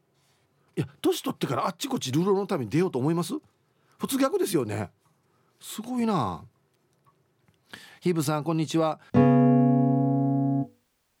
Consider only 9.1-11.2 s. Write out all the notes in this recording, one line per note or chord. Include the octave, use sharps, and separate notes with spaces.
C#3 B3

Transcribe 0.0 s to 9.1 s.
いや年取ってからあっちこっちルールのために出ようと思います？普通逆ですよね。すごいな。ヒブさんこんにちは。